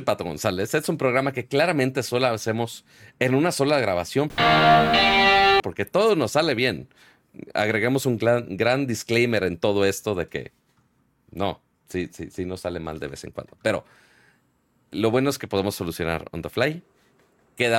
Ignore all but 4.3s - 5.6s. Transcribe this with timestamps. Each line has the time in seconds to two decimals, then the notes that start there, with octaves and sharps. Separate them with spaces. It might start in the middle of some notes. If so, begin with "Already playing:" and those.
4.39 D#2 A#3
4.95 G4 D5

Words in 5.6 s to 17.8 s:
porque todo nos sale bien. Agregamos un gran, gran disclaimer en todo esto de que no, sí, sí, sí nos sale mal de vez en cuando. Pero lo bueno es que podemos solucionar on the fly. Queda